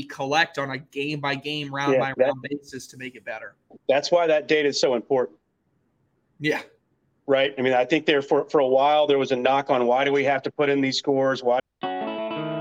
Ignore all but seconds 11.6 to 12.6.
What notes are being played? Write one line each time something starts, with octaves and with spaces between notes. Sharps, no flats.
C#4 F#4
A3
E4
A3
E4
D#3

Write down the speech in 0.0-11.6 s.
collect on a game by game, round Yeah, by that- round basis to make it better. That's why that data is so important. Yeah. Right? I mean, I think there for, for a while there was a knock on why do we have to put in these scores? Why